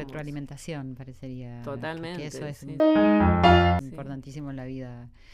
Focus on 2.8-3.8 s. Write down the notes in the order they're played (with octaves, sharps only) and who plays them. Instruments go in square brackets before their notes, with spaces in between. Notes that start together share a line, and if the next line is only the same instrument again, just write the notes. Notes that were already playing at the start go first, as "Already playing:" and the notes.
Already playing: [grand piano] D#4 D#5
G#3
F2
F2 F4 F5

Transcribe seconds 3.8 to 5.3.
importantísimo en la vida.